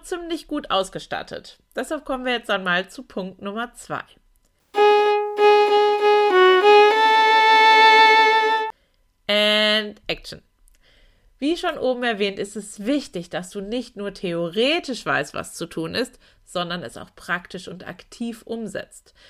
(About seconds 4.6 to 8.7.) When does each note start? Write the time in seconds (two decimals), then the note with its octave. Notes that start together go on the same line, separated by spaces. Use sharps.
4.76 G#4
5.39 G#4
5.70 G#4
6.01 G#4
6.32 F#4
6.63 G#4
6.95 A4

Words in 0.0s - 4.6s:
ziemlich gut ausgestattet. Deshalb kommen wir jetzt dann mal zu Punkt Nummer zwei